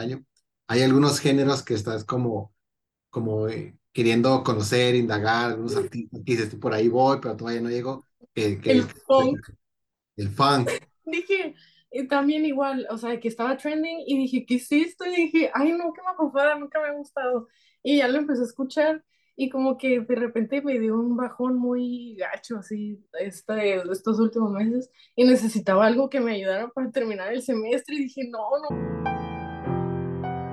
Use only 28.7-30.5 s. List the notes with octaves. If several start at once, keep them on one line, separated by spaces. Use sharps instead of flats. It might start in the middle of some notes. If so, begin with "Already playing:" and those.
Already playing: E2 C#3 F3 A3
G5
F2 C3 F3
F#5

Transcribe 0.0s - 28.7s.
año, hay algunos géneros que estás como, como eh, queriendo conocer, indagar, algunos artistas que dices, "Tú por ahí voy, pero todavía no llego, que, que, El funk. el funk. Dije, y también igual, o sea, que estaba trending y dije, ¿qué es esto? Y dije, ay, no, qué mafufada, nunca me ha gustado. Y ya lo empecé a escuchar y como que de repente me dio un bajón muy gacho así este, estos últimos meses y necesitaba algo que me ayudara para terminar el semestre y dije, no, no